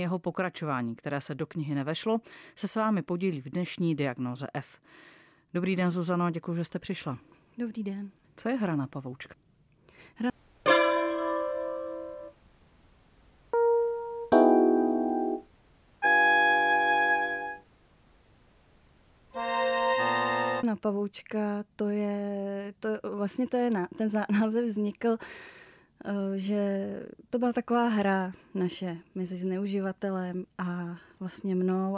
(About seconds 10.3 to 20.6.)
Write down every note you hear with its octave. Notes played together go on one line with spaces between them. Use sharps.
E4 C5 D5
A#4
B3 D#4 E4 F#4 G#4 G5
G2 F4 G5 G#5
A#3 C5 A#5
A#2 B3 A5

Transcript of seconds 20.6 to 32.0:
na pavoučka, to je, to, vlastně to je, na, ten název vznikl, eh, že to byla taková hra naše mezi zneuživatelem a vlastně mnou